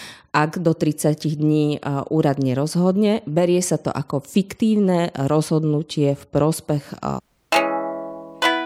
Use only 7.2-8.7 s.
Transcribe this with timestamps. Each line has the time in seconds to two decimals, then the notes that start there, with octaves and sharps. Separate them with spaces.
7.52 E3 G#3 C#4
8.42 B3 E4 B4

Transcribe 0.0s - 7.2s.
ak do 30 dní úrad nerozhodne, berie sa to ako fiktívne rozhodnutie v prospech